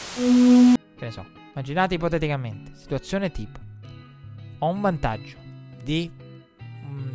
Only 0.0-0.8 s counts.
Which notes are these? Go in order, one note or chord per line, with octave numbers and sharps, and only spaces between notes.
B3